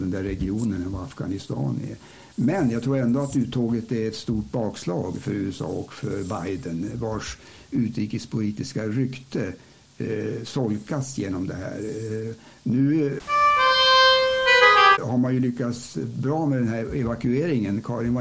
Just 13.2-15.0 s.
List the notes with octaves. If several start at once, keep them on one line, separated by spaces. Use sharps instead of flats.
D5
C5
B4
G#4
G4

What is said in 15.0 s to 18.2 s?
har man ju lyckats bra med den här evakueringen. Karin var